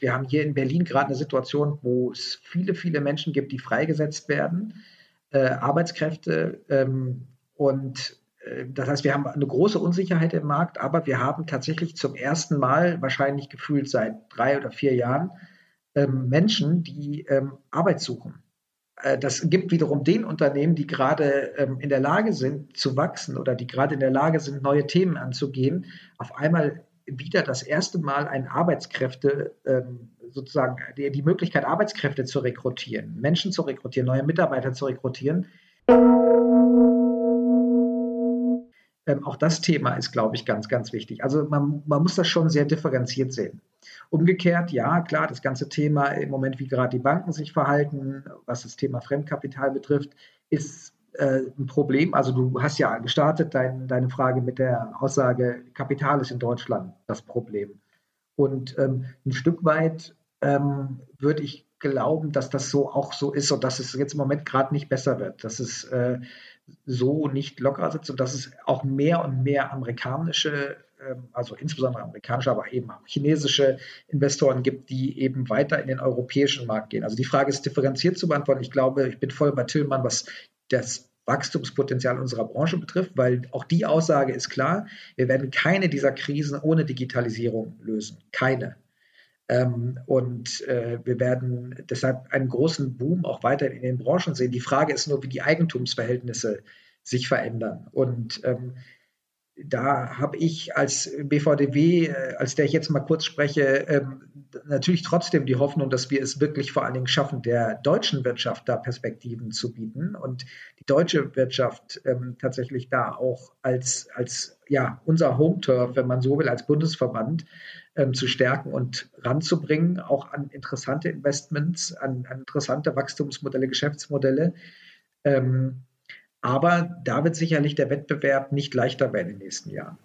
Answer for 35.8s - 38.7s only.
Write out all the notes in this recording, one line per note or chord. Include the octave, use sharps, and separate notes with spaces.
B3 A#4 E5